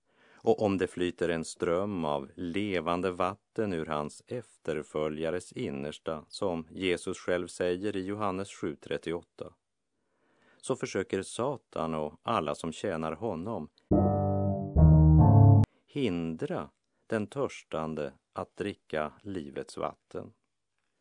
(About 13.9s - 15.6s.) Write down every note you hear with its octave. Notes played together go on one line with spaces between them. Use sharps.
G2 D3
D#2 D#3
G#2 C#3 A3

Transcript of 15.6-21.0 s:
hindra den törstande att dricka livets vatten.